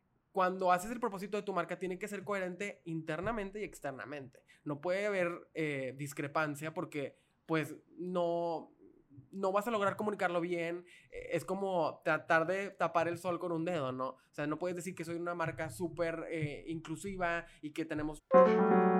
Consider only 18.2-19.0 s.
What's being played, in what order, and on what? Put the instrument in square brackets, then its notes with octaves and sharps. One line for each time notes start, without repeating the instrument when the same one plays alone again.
[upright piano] F#3 [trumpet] C5
[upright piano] A3
G3
F#3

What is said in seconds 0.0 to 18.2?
cuando haces el propósito de tu marca tiene que ser coherente internamente y externamente. No puede haber eh, discrepancia porque pues no, no vas a lograr comunicarlo bien. Eh, es como tratar de tapar el sol con un dedo, ¿no? O sea, no puedes decir que soy una marca súper eh, inclusiva y que tenemos